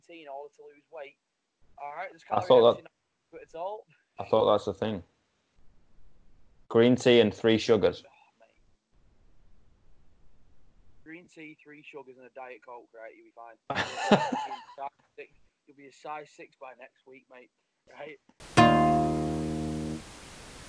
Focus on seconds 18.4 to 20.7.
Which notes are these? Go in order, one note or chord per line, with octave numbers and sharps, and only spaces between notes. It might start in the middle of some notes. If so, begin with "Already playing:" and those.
D#2 F4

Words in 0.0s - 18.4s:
tea in order to lose weight. All right, there's I thought that- not- at all. I thought that's the thing. Green tea and three sugars. Oh. Green tea, three sugars, and a diet coke, right? You'll be fine. You'll be a size six- You'll be a size six by next week, mate. Right?